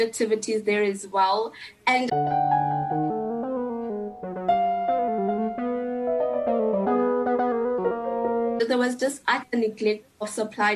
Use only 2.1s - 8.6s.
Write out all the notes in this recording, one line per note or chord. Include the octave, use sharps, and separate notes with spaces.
D3 F#5
F#5
G5
G#5
G5
D#3 F#5
A3
A#3
C4
B3
A#3
G#3
F#3
F#3
G3 F5
C4 F5
B3
A3
G3
G#3 F5
A3
B3
E5
D#5
D5
A#3 C5
A3
G3
B3 G#4
B3
B3
A#3
B3
F#3
A#4
A#3
C5
A#4
C5